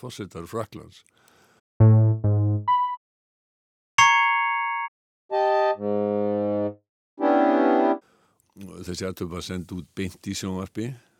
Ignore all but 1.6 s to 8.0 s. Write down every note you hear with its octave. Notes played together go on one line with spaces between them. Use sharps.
A2
G#2
B5
A#5 C#6 G#6 C7 C#7 F7
G4 D#5 A5
G#2
B3 C#4 D4 E4 G4